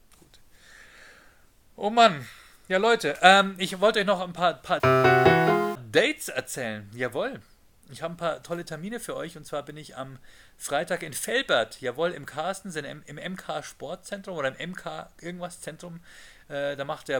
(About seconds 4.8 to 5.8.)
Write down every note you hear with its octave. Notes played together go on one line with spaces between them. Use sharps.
C3
C3 F#4
E3 F#4
G#3 F4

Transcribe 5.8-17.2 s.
Dates erzählen. Jawohl. Ich habe ein paar tolle Termine für euch und zwar bin ich am Freitag in Felbert, jawohl, im Carstens, im, im MK Sportzentrum oder im MK irgendwas Zentrum. Äh, da macht der